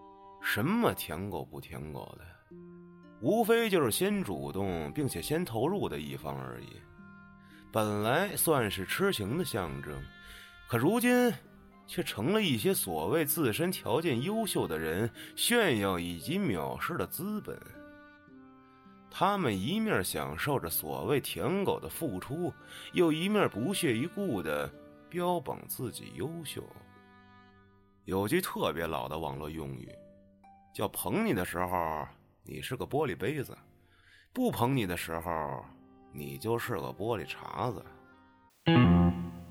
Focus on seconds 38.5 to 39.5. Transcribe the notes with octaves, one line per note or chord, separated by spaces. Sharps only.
E3
B2
F2